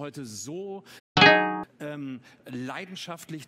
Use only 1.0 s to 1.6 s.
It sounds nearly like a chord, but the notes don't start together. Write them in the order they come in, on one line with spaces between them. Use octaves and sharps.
F#3 G#4 D#4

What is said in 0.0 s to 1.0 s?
heute so